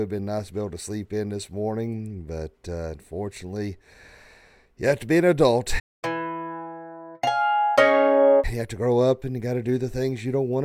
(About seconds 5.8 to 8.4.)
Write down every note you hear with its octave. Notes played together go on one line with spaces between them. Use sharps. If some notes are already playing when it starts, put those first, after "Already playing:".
E3
F5 G#5
C#4 D#4 G#4 C#5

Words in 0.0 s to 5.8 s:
It'd been nice to be able to sleep in this morning, but uh, unfortunately, you have to be an adult.